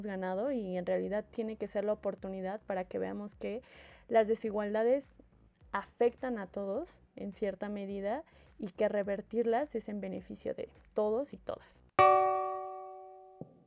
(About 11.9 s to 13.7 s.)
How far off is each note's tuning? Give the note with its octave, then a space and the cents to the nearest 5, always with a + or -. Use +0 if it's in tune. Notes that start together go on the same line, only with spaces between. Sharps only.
F#4 +25 D5 +0